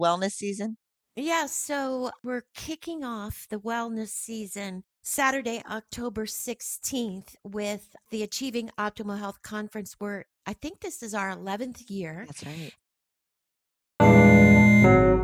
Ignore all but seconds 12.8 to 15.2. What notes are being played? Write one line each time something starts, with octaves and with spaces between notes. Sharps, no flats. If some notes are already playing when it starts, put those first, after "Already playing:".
E2 G2 A#2 G#3 D4 C7
G#1 F#3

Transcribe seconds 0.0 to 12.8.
wellness season? Yeah, so we're kicking off the wellness season Saturday, October 16th, with the Achieving Optimal Health Conference. We're I think this is our 11th year. That's right.